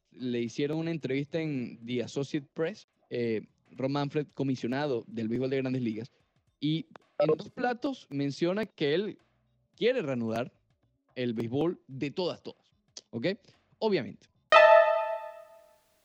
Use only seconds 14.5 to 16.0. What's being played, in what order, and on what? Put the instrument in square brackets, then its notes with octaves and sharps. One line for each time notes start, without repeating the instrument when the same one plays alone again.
[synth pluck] D#5 E5 A5